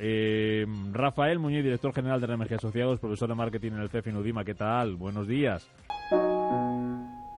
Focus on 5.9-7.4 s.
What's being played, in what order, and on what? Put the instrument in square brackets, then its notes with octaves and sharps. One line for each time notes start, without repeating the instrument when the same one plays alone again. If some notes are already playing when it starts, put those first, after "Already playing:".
Already playing: [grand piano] G#5
[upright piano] F#3 D#4 F#4
B2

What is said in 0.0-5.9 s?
Eh, Rafael Muñoz, director general de RMG Asociados, profesor de marketing en el CEF Inudima, ¿qué tal? Buenos días.